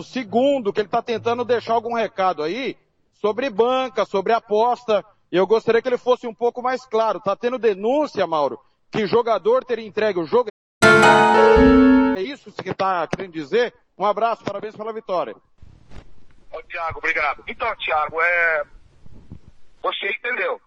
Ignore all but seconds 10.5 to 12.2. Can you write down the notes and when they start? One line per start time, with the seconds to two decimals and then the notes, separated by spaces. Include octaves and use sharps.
10.82 A3 F4
11.02 D#5 F#5 G#5 A#5 F#6
11.34 A4 A#4 C#5
11.56 C4